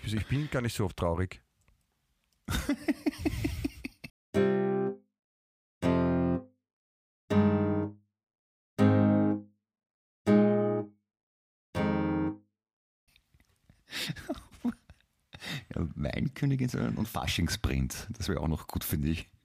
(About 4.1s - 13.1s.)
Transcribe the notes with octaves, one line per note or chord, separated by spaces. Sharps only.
C3 G3 C4 F4
F2 C3 F3
G2 D#3 G#3 D4
G#2 D#3 G#3 C4
A#2 G#3 D#4
F2 D#3 G#3